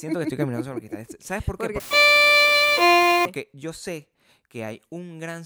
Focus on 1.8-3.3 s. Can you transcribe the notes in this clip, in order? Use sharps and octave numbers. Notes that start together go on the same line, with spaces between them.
D5
F4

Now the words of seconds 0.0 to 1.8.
siento que estoy caminando sobre cristales. ¿Sabes por qué? ¿Por qué?